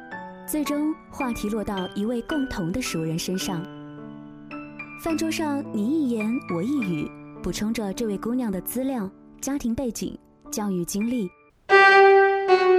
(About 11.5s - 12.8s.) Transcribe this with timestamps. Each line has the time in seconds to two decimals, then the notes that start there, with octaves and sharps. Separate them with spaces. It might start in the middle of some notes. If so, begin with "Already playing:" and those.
11.70 G4
12.49 F#4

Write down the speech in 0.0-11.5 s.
最终话题落到一位共同的熟人身上。饭桌上，你一言我一语，补充着这位姑娘的资料、家庭背景、教育经历、